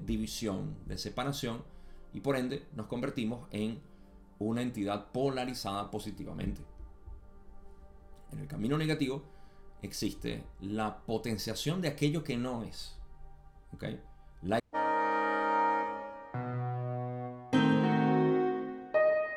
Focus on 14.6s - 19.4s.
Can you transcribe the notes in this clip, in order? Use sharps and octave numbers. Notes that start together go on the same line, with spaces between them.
G#2 C#4 D#4 A#4 D5 D#5
B2
D#3 A3 C4 G6
F#4
D#5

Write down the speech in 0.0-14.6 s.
división, de separación, y por ende nos convertimos en una entidad polarizada positivamente. En el camino negativo existe la potenciación de aquello que no es. La